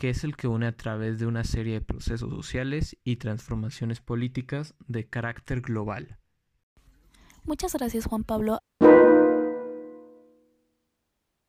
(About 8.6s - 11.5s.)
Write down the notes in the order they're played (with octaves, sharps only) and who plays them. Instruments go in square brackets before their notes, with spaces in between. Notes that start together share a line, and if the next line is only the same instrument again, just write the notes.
[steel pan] A#3 D#4 F4 B4